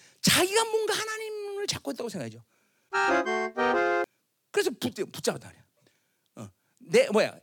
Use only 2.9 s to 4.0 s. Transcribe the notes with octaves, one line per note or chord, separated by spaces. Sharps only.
G4 G5 G#5 A#5 E6 F6
C#4 E4 F4 C5 D#6
A3 F#4 C6 G6
B3 G4 A#4 D#5 G5
F4 G#4 C5